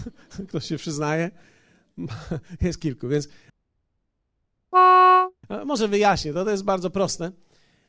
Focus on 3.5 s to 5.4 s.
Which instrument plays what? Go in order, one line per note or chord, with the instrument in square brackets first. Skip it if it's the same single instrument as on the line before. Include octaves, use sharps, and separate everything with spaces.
[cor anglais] F#4